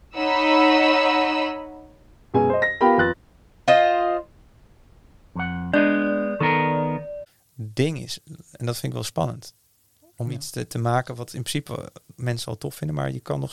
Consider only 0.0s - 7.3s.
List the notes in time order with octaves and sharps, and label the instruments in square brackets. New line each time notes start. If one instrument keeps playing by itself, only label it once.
[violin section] D#4 C#5 D#5 F#5 B5 E6
[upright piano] F#2 B2 G#3 G#5
C5 D#5
A#6
B3 F4 G4 A#4 G5 B5
F2 B4 F#6 A6
[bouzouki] F4 C5 D#5
[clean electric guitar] F2 F#5
[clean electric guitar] G#3 B3 [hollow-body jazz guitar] D4 D#5 [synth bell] D5
[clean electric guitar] D#3 B3 A#4 [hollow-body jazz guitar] A4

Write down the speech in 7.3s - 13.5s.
ding is. En dat vind ik wel spannend. Om Ja. iets te, te maken wat in principe mensen wel tof vinden, maar je kan nog